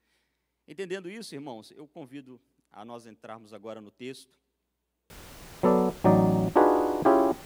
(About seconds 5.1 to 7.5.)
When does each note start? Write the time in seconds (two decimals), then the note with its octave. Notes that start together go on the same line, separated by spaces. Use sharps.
5.63 F#3 B3 A4 D5
6.04 A1 F#3 D#4 D5
6.56 D4 D#4 F4 F#4 G#4 B4
7.05 C#4 E4 F4 G4 G#4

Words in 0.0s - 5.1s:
Entendendo isso, irmãos, eu convido a nós entrarmos agora no texto.